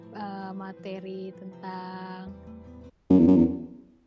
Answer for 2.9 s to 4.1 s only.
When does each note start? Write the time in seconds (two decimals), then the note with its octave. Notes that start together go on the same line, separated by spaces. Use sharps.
3.10 F#2
3.19 E2
3.28 F#2
3.36 E2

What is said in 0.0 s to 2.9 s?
uh, materi tentang